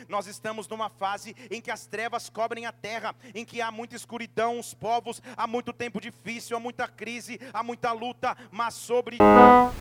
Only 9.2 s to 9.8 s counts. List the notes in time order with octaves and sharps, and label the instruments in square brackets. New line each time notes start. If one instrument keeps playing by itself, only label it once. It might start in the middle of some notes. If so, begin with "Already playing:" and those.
Already playing: [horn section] G#2 G#3
B3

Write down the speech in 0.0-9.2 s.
Nós estamos numa fase em que as trevas cobrem a terra, em que há muita escuridão, os povos, há muito tempo difícil, há muita crise, há muita luta, mas sobre